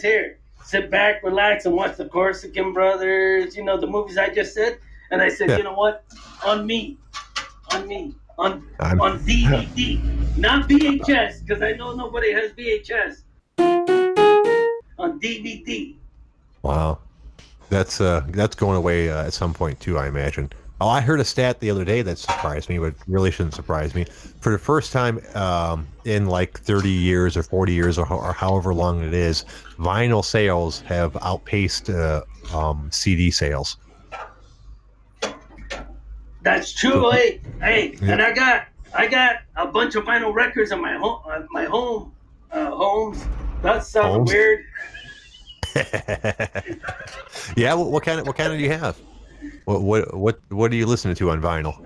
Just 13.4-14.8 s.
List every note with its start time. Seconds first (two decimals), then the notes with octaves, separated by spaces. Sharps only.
13.59 F4
13.88 F#4
14.17 G#4
14.45 A#4